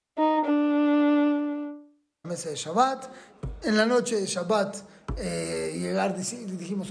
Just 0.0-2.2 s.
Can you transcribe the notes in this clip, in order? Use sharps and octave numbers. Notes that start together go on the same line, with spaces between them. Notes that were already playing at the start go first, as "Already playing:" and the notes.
D#4
D4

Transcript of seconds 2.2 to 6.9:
mesa de Shabbat, en la noche de Shabbat eh, llegar, dijimos